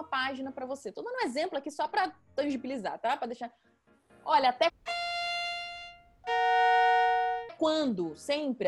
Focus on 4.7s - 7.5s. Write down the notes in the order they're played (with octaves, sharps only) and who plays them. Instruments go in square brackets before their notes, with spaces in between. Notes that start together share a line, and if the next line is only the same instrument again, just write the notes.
[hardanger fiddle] F5
[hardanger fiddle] A#4 [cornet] F#5